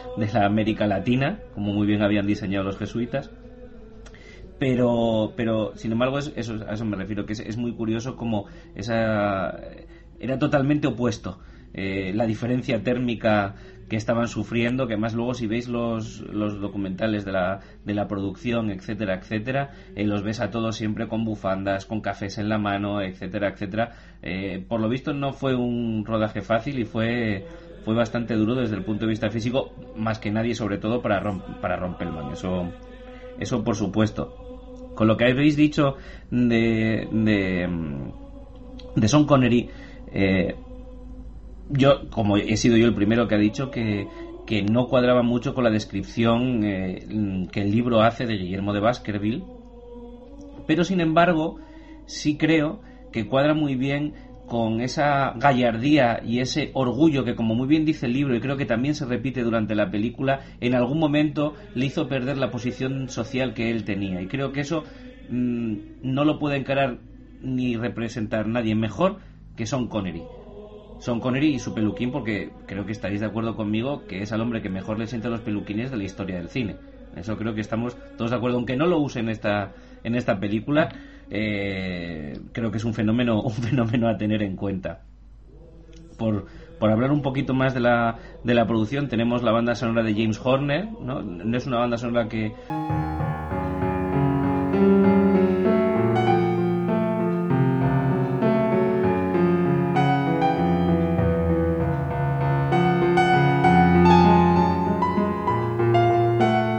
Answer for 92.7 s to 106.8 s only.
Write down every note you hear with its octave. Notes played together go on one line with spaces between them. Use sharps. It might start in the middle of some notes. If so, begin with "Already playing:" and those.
Already playing: D#3 G#5
D#2
D#2
F#2
F#2
C#3
F#2
G3
F#2
F#3
A3
A#2
F#5
F3 G5
F3
A3
F3
C3
C#2
F#3
A3
F#3
F#2
F3
C#3
C#3 F#5
E3
G5
F2
E3
E2
E3
C#2
C#2
C#2
F3 F#5
F3
F#5
C#3
F2 F#5
F3
A5
G#5
G#3
F#2 A5
G#3
B5
G#3
A#2 B5
A#2
F5
A#2
A3 F#5